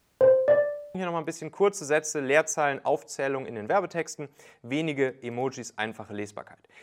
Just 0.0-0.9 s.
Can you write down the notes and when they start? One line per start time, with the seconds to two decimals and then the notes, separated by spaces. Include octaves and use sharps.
0.21 C5
0.48 D5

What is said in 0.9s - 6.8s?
hier nochmal ein bisschen kurze Sätze, Leerzeilen, Aufzählung in den Werbetexten, wenige Emojis, einfache Lesbarkeit.